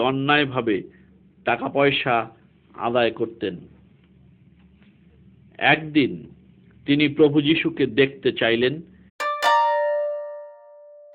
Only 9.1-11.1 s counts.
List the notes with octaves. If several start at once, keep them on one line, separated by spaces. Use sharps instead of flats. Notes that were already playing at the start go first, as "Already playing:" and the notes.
D5
D5 F5 A#5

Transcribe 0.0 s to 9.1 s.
অন্যায়ভাবে টাকা পয়সা আদায় করতেন। একদিন তিনি প্রভু যীশুকে দেখতে চাইলেন,